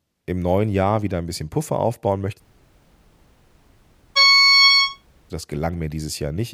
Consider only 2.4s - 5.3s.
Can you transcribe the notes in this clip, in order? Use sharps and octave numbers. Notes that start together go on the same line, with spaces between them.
C#6